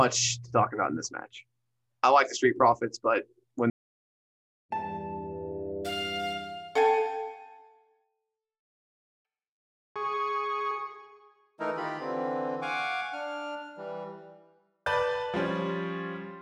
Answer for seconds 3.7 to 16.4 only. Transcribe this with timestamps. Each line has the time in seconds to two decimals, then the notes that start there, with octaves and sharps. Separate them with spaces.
4.72 E2 G2 A5
5.85 F5
6.75 A4 F5 G5 G#5
9.96 G#4 C#6
11.60 E3 A3 D#4 E4 A#4
11.77 D#3 F4 G4 B5
12.00 D3 E3 C4
12.62 F5 F#5 G#5 C#6 D6
13.13 D4 F6
13.77 E3 G3
14.86 B4 D5 A5 G6
15.34 F3 G3 C#4